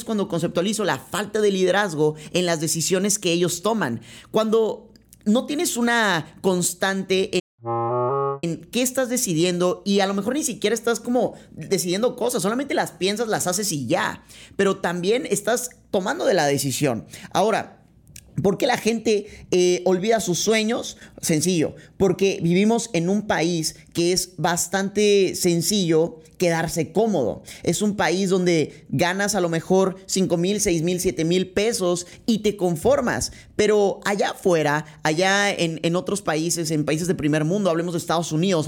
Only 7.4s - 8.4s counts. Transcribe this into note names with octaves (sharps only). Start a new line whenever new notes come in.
A#2
B2
C#3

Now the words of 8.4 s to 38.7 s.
en qué estás decidiendo y a lo mejor ni siquiera estás como decidiendo cosas, solamente las piensas, las haces y ya, pero también estás tomando de la decisión. Ahora, ¿Por qué la gente eh, olvida sus sueños? Sencillo, porque vivimos en un país que es bastante sencillo quedarse cómodo. Es un país donde ganas a lo mejor 5 mil, 6 mil, 7 mil pesos y te conformas. Pero allá afuera, allá en, en otros países, en países de primer mundo, hablemos de Estados Unidos,